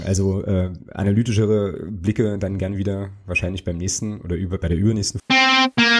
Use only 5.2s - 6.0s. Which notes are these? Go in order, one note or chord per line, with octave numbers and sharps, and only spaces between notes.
C4
A#3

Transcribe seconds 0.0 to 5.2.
Also äh, analytischere Blicke dann gern wieder, wahrscheinlich beim nächsten oder über, bei der übernächsten